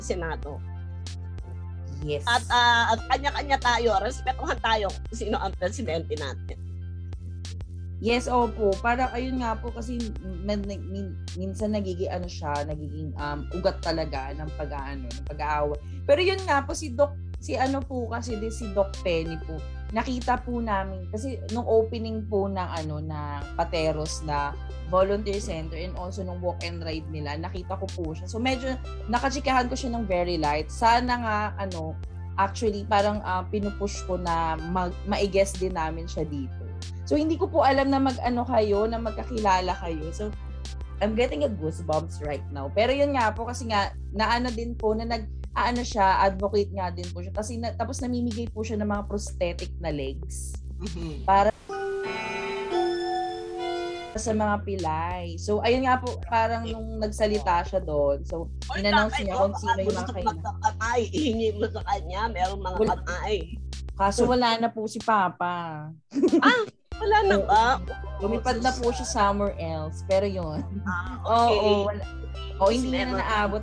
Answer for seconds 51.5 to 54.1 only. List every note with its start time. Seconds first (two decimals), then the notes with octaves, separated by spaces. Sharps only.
51.69 G4 D#6 F#6
52.03 B2 F#3 A3
52.71 F4 A4 F#5 A6
53.58 B4 F5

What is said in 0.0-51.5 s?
Senado. Yes. At, uh, at kanya-kanya tayo, respetuhan tayo kung sino ang presidente natin. Yes, opo. Para ayun nga po kasi min, min, minsan nagiging ano siya, nagiging um, ugat talaga ng pag-aano, ng pag-aaway. Pero yun nga po si Doc si ano po kasi di si Doc Penny po, nakita po namin kasi nung opening po ng ano na Pateros na volunteer center and also nung walk and ride nila, nakita ko po siya. So medyo nakachikahan ko siya ng very light. Sana nga ano actually parang uh, pinupush ko na mag, ma-guess din namin siya dito. So hindi ko po alam na mag-ano kayo, na magkakilala kayo. So I'm getting a goosebumps right now. Pero yun nga po kasi nga naano din po na nag aano siya, advocate nga din po siya kasi na, tapos namimigay po siya ng mga prosthetic na legs mm-hmm. para